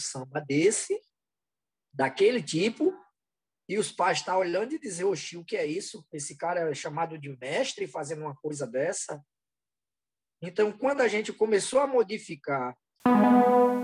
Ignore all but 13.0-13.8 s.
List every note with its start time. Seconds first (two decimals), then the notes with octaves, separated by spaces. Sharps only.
13.06 B3
13.15 G#3
13.24 B3